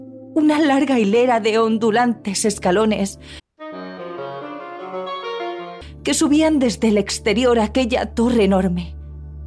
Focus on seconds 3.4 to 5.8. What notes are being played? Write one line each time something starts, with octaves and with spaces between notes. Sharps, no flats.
D#4
F#2
F3
C#3
D4
F4
F#3
F#3
C#5
A#4
F4
F3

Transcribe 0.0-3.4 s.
una larga hilera de ondulantes escalones